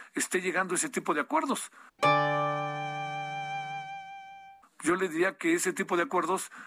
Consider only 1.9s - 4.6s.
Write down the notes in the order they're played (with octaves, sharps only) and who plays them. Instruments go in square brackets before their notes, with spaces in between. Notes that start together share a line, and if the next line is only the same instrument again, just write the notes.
[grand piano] D3 G#5 [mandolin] D5 [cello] G5